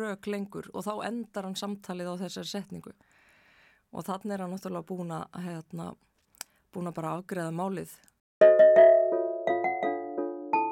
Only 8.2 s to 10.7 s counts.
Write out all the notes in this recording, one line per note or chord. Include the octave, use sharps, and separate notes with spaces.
F#4 A4 C5 D#5
D#5
F#4 A4 C5 E5
F4 A4 C#5
F4 A4 C#5 F5
F#5
D4 F4 A4 C#5 F5
D4 F4 A4 C#5
E4 A4 A5